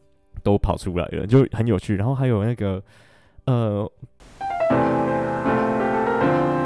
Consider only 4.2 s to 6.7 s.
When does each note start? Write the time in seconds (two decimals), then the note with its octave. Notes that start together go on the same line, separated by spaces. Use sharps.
4.41 G5
4.50 F5
4.60 E5
4.70 E2 C3 E3 A3 C4 D5
5.07 C5
5.45 C2 A#2 A3 C4
5.80 G4
5.93 A4
6.06 A#4
6.21 E2 D3 F3 C4 C5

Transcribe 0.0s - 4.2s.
都跑出来了，就很有趣。然后还有那个。呃，